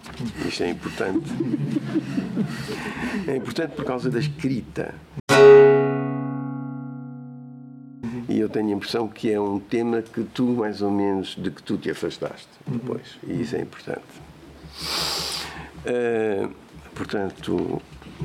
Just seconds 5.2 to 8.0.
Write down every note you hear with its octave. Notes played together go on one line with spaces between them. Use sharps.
C#3 B3 C#4 B4 E5 A#5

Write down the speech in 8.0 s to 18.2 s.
E eu tenho a impressão que é um tema que tu, mais ou menos, de que tu te afastaste depois. E isso é importante. Uh, portanto,